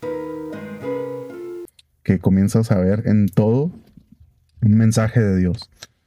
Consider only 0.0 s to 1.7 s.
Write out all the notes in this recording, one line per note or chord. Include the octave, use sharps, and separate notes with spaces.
D#2 D#4 A#4 B4
G2 D#3 G#3 C4 D#5
C3 C#4 G#4 A#4 B4
F4 A4